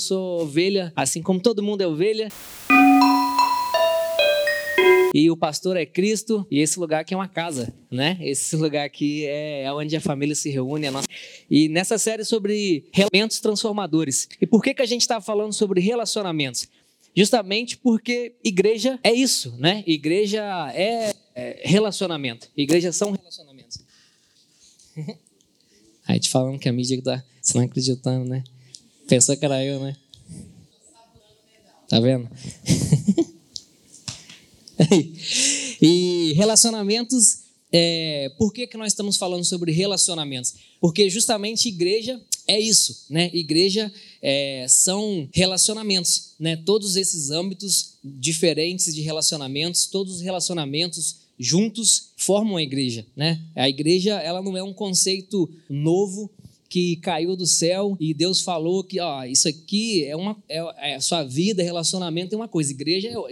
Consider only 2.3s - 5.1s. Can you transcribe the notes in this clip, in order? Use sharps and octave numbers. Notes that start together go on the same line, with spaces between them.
C#4
B5
B5
E5
D5
A#6
F#4